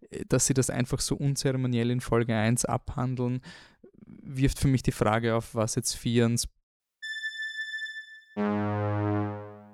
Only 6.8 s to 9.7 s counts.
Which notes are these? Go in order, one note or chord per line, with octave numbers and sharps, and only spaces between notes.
A6
G#2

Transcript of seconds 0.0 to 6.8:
dass sie das einfach so unzeremoniell in Folge 1 abhandeln, wirft für mich die Frage auf, was jetzt Fians